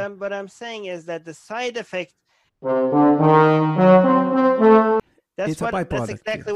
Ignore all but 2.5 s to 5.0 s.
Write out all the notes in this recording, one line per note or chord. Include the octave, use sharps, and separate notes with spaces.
C3
D3
D#3
F#3
C4
C4
A3